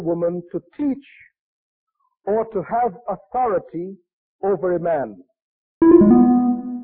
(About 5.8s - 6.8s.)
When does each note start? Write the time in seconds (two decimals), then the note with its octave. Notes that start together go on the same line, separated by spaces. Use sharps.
5.82 E4
5.91 F4
6.01 G#3
6.10 B3